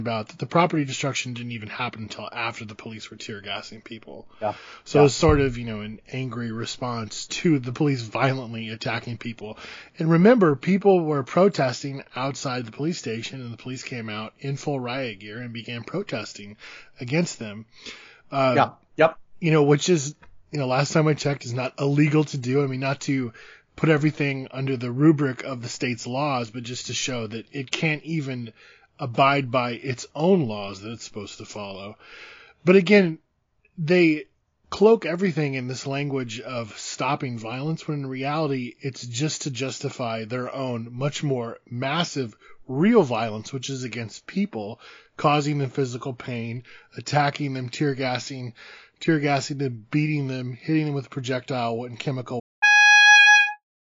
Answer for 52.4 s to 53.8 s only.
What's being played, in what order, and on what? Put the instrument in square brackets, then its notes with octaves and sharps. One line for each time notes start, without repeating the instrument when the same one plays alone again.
[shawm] G#5